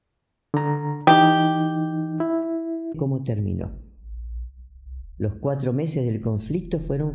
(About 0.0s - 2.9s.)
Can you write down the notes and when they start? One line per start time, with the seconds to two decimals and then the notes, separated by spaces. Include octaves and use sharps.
0.54 D3 A#5
1.07 E3 D#4 G4
2.20 E4